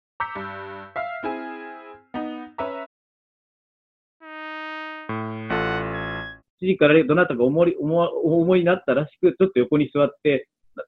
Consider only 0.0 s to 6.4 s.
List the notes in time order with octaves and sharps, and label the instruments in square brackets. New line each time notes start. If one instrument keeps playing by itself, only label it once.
[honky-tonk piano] A#5 D6 E6 G6 B6 C#7
G2
E5 F5 F6 C7
C4 E4 G#4 G#5
B3 D#4
C#4 B4 E5 A#5
[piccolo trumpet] D#4
[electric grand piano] A2
[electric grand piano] A1 F4 A4 [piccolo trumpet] F#5
[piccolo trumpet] G#6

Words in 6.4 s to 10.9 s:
知事からどなたか思い、思いになったらしく、ちょっと横に座って、